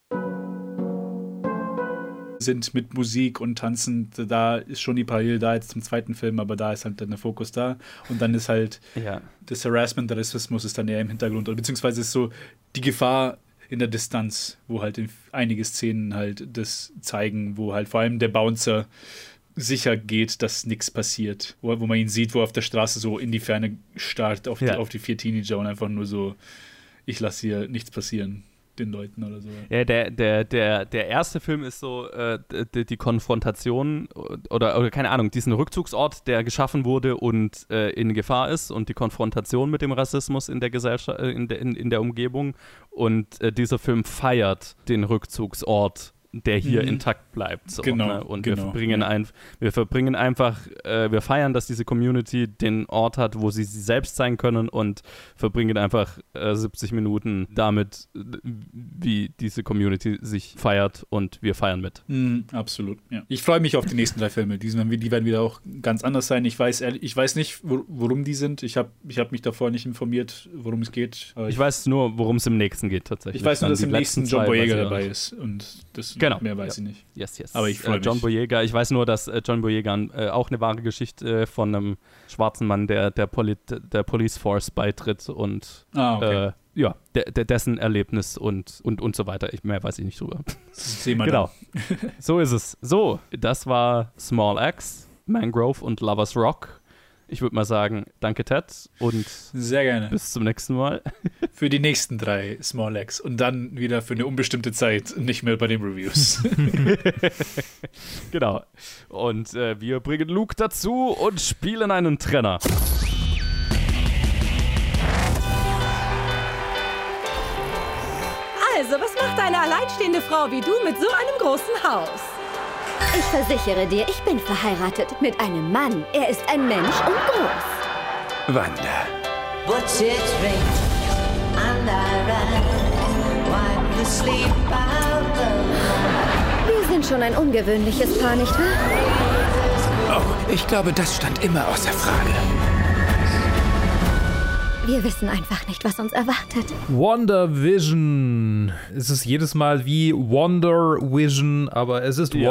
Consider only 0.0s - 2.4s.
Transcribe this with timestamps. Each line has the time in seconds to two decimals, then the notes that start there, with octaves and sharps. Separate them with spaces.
0.11 F#3 A#3 C#4 B4
0.78 F#3 A#3 C#4
1.44 F3 A3 C#4 C5
1.78 B4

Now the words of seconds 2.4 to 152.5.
sind mit Musik und Tanzen. Da ist schon die Parallele da jetzt zum zweiten Film, aber da ist halt dann der Fokus da. Und dann ist halt Ja, das Harassment, der Rassismus ist dann eher im Hintergrund. Oder beziehungsweise ist so die Gefahr in der Distanz, wo halt in einige Szenen halt das zeigen, wo halt vor allem der Bouncer sicher geht, dass nichts passiert. Wo, wo man ihn sieht, wo er auf der Straße so in die Ferne starrt auf, Ja. die, auf die vier Teenager und einfach nur so, ich lasse hier nichts passieren, den Leuten oder so. ja der, der, der, der erste Film ist so äh, die, die Konfrontation oder, oder keine Ahnung, diesen Rückzugsort, der geschaffen wurde und äh, in Gefahr ist und die Konfrontation mit dem Rassismus in der Gesellschaft, äh, in, der, in, in der Umgebung. Und äh, dieser Film feiert den Rückzugsort der hier Mhm. intakt bleibt. So, Genau, ne? Und genau, wir verbringen, ja. ein, wir verbringen einfach, äh, wir feiern, dass diese Community den Ort hat, wo sie sie selbst sein können und verbringen einfach äh, 70 Minuten damit, wie diese Community sich feiert und wir feiern mit. Mhm, absolut, ja. Ich freue mich auf die nächsten drei Filme. Die, sind, die werden wieder auch ganz anders sein. Ich weiß, ehrlich- ich weiß nicht, wor- worum die sind. Ich habe ich hab mich davor nicht informiert, worum es geht. Aber Ich weiß nur, worum es im nächsten geht tatsächlich. ich weiß nur, dass im nächsten John Boyega ich dabei ist. Und das Genau, mehr weiß ja. ich nicht. Yes, yes. Aber ich freu äh, John mich. Boyega, ich weiß nur, dass äh, John Boyega äh, auch eine wahre Geschichte von einem schwarzen Mann, der der, Poli der Police Force beitritt und Ah, okay. äh, ja, der, der, dessen Erlebnis und, und, und so weiter. Ich, mehr weiß ich nicht drüber. Sehen wir genau. so ist es. So, das war Small Axe, Mangrove und Lovers Rock. Ich würde mal sagen, danke Ted und. Sehr gerne. bis zum nächsten Mal. Für die nächsten drei Small X. Und dann wieder für eine unbestimmte Zeit, nicht mehr bei den Reviews. genau. Und äh, wir bringen Luke dazu und spielen einen Trenner. Also, was macht eine alleinstehende Frau wie du mit so einem großen Haus? Ich versichere dir, ich bin verheiratet mit einem Mann. Er ist ein Mensch und groß. Wanda. What's it ring? And I ran. Wipe the sleep out the Wir sind schon ein ungewöhnliches Paar, nicht wahr? Oh, ich glaube, das stand immer außer Frage. Wir wissen einfach nicht, was uns erwartet. Wonder Vision. Es ist jedes Mal wie Wonder Vision, aber es ist Ja.